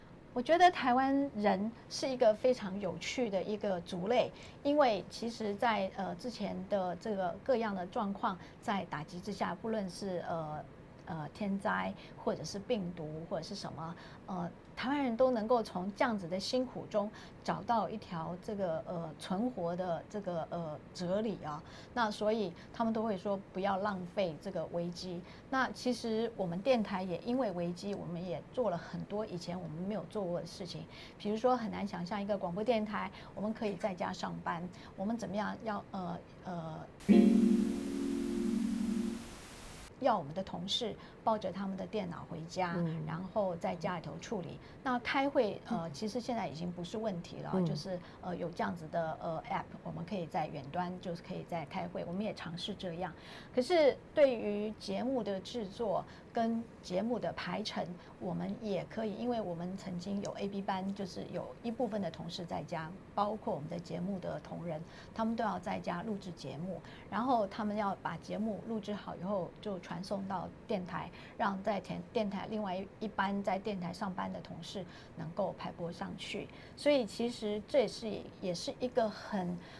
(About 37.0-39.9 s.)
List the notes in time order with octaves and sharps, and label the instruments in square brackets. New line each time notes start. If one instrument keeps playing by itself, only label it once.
[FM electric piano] G3 G#3 A#3 C#4 F4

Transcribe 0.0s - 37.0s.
我觉得台湾人是一个非常有趣的一个族类，因为其实，在呃之前的这个各样的状况在打击之下，不论是呃。呃，天灾或者是病毒或者是什么，呃，台湾人都能够从这样子的辛苦中找到一条这个呃存活的这个呃哲理啊。那所以他们都会说不要浪费这个危机。那其实我们电台也因为危机，我们也做了很多以前我们没有做过的事情。比如说很难想象一个广播电台，我们可以在家上班，我们怎么样要呃呃。